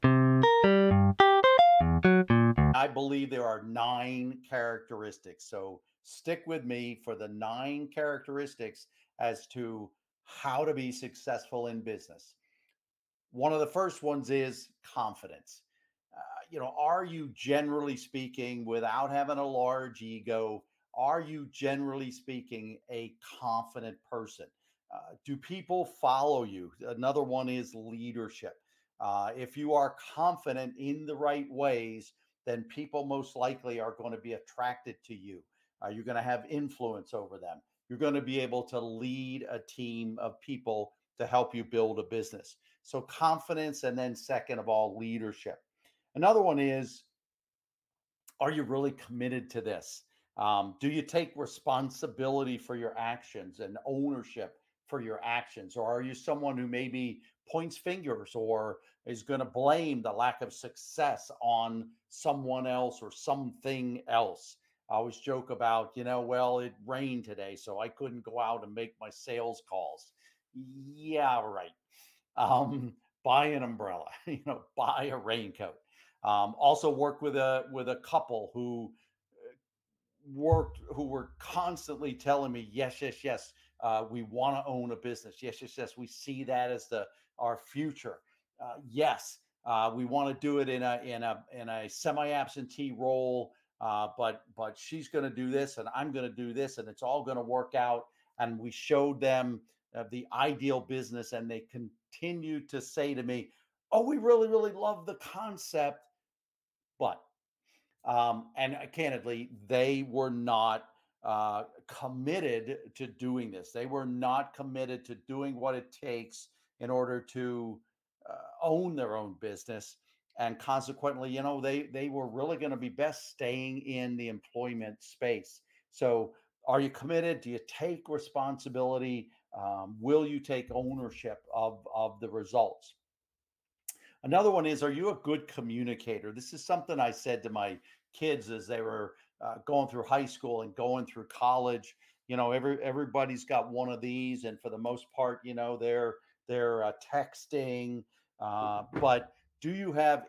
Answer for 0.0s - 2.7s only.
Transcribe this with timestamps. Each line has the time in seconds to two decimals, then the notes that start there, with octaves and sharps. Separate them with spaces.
0.04 C3
0.43 A#4
0.64 G3
0.91 G2
1.20 G4
1.44 C5
1.59 F5
1.81 E2
2.05 F#3
2.30 A#2
2.58 D2